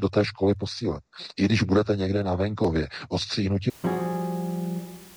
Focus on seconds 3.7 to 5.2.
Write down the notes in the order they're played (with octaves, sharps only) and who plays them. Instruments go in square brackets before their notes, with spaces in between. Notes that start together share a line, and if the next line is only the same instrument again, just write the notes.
[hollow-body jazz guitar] F3 G3 F#4 G#4